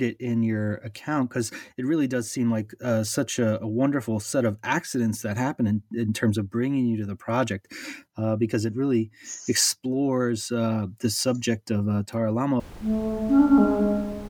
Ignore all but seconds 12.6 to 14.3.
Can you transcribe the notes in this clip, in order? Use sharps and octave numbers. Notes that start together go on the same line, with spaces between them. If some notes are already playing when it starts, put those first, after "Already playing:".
A3
C#4
D4
C#4
G#3